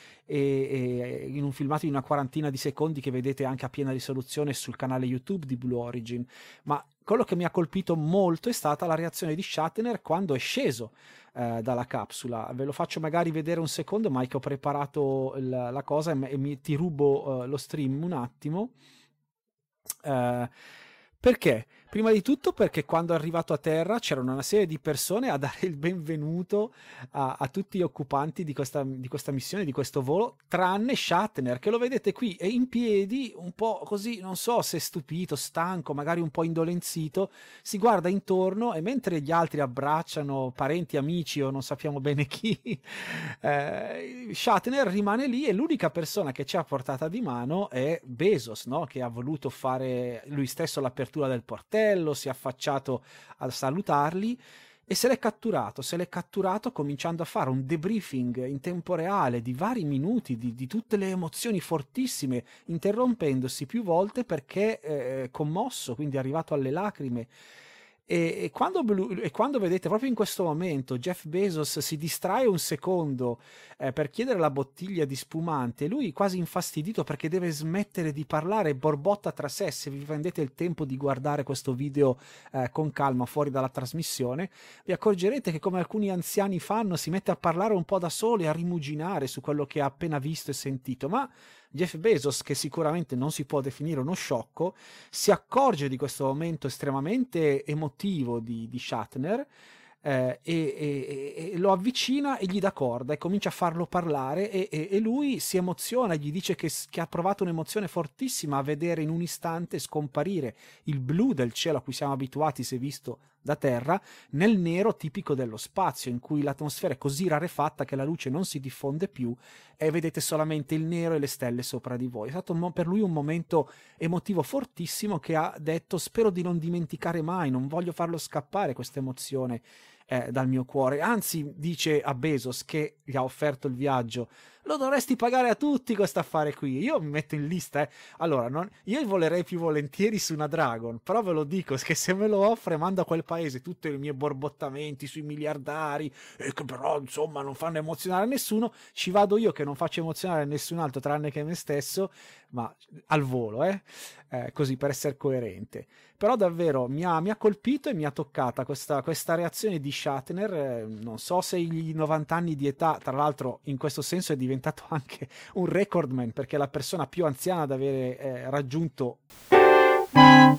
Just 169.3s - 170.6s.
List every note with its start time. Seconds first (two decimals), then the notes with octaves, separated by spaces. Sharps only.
169.52 D4 F#4 G4 A4 C5
170.16 D3 C4 G#5 B5